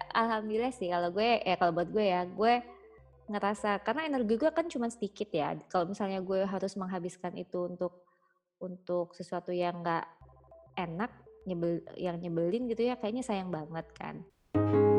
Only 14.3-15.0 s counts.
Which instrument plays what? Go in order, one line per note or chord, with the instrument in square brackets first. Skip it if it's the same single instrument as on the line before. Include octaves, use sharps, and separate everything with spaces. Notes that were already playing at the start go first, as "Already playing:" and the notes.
[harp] G#2 [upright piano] D#4
[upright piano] G#3 [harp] C#4